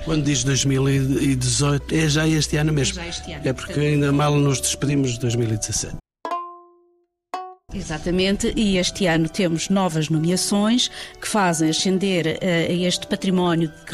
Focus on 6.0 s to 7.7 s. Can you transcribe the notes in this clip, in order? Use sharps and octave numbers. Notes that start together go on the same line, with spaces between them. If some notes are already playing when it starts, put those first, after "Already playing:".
E4
F4
F#4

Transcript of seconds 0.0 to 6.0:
Quando diz 2018, é já este ano mesmo. É, este ano. é porque ainda mal nos despedimos de 2017.